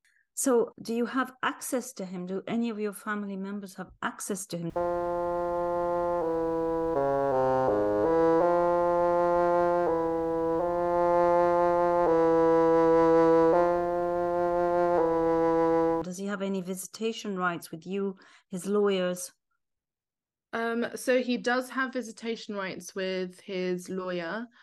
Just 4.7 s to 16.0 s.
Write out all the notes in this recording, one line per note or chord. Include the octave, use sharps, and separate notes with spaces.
F3
E3
C#3
C3
G#2
E3
F3
E3
F3
E3
F3
E3